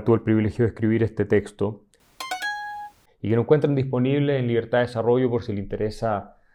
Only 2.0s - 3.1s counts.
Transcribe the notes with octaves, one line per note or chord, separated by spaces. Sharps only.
C6
F#5
G#5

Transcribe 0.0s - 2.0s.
tuve el privilegio de escribir este texto